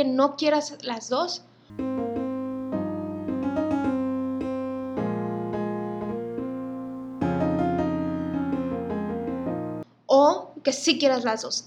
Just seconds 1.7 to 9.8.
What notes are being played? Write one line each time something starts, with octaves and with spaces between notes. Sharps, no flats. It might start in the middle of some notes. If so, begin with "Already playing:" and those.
Already playing: G#2
C4
A#3
C4
G2 F3 D#4
C4
C#4
D#4
C#4
C4
C4
A#2 F3 G#3
G#3
G#3
A#3
C4
F2 C#3 F3 C#4
D#4
F4
D#4
C#4
C4
A#3
G#3
A#3
C4
A#2 F3 D#4